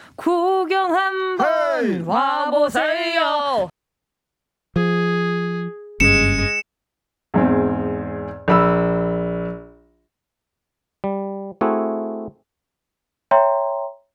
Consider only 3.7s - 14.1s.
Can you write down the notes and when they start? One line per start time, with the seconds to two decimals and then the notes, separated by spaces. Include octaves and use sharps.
4.76 F3 G#4
6.00 F#1 G2 G#3 C#4 C#7 E7
7.34 E2 G#2 C4
8.48 A#1 B5 E6
11.04 G3
11.61 A3 C4 E4 F#4 G#4
13.31 C#5 E5 G5 A#5 C6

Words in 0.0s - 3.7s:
구경 한번 hey! 와보세요.